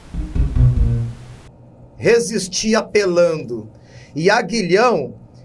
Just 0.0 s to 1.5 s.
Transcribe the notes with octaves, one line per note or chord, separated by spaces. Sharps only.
D#3
C#3
B2
A#2